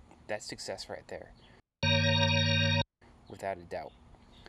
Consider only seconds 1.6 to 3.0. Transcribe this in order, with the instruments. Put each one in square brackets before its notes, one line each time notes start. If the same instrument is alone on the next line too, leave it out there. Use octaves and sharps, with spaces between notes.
[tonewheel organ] G2 D#3 A#3 C#5 A#5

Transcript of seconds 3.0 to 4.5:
without a doubt.